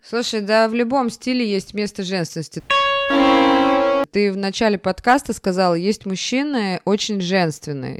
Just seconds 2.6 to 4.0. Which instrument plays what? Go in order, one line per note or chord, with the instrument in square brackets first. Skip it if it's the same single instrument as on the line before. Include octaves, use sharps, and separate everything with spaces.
[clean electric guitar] C#5
[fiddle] C4 E4 [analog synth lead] C#4 [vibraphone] A#4 F5 A#5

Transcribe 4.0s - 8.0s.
Ты в начале подкаста сказала, есть мужчины очень женственные.